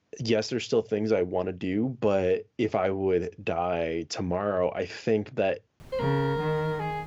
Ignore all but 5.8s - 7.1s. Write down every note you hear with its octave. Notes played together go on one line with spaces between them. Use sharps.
C5
C#3 A#4
D#3
G#4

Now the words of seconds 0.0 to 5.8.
yes, there's still things I want to do. But if I would die tomorrow, I think that